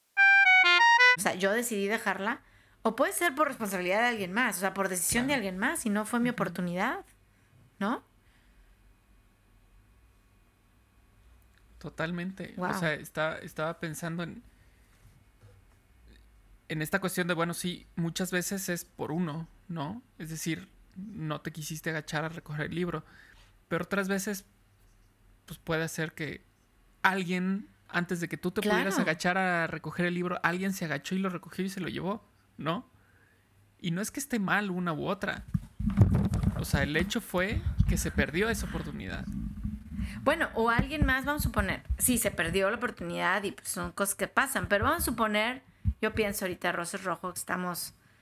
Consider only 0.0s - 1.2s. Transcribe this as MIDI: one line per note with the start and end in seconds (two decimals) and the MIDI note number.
0.18 0.42 79
0.46 0.63 78
0.64 0.78 65
0.79 0.98 82
0.99 1.12 71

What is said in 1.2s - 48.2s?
o sea, yo decidí dejarla. O puede ser por responsabilidad de alguien más, o sea, por decisión de alguien más y no fue mi oportunidad, ¿no? Totalmente. Wow. O sea, está- estaba pensando en. En esta cuestión de, bueno, sí, muchas veces es por uno, ¿no? Es decir, no te quisiste agachar a recoger el libro. Pero otras veces, pues puede ser que alguien, antes de que tú te pudieras agachar a recoger el libro, alguien se agachó y lo recogió y se lo llevó, ¿no? Y no es que esté mal una u otra. O sea, el hecho fue que se perdió esa oportunidad. Bueno, o alguien más, vamos a suponer, sí, se perdió la oportunidad y pues son cosas que pasan, pero vamos a suponer, yo pienso ahorita, Roses Rojo, estamos,